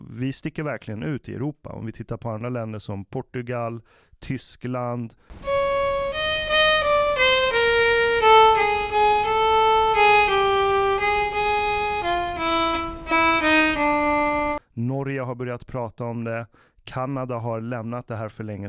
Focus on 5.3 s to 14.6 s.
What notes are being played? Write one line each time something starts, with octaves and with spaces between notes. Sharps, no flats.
C#5
D#5
D#5
D5
C5
A#4
A4
G#4
G#4
A4
G#4
G4
G#4
G#4
F4
E4
E4
D#4
D4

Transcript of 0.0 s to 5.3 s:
vi sticker verkligen ut i Europa. Om vi tittar på andra länder som Portugal, Tyskland,